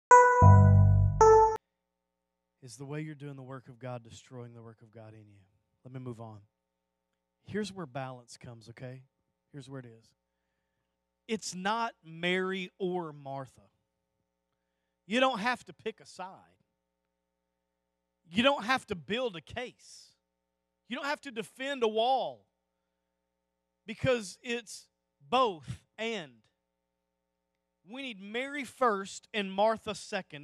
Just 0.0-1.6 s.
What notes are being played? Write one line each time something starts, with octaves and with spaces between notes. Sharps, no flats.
B4
G1
A4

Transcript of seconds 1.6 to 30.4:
Is the way you're doing the work of God destroying the work of God in you? Let me move on. Here's where balance comes, okay? Here's where it is it's not Mary or Martha. You don't have to pick a side, you don't have to build a case, you don't have to defend a wall because it's both and. We need Mary first and Martha second.